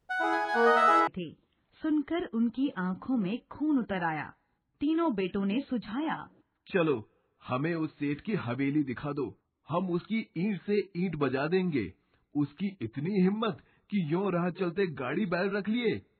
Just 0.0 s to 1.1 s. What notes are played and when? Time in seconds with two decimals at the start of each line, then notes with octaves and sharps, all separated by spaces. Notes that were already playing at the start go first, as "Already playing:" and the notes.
0.10 F#5
0.20 E4 G#4
0.32 G#5
0.48 G#5
0.54 A#3 F#5
0.66 D#5
0.76 E5
0.87 E4 G#4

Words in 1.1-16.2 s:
थे। सुनकर उनकी आँखों में खून उतर आया। तीनों बेटों ने सुझाया चलो हमें उस सेठ की हवेली दिखा दो। हम उसकी ईंट से ईंट बजा देंगे। उसकी इतनी हिम्मत कि यो राह चलते गाड़ी बैल रख लिए।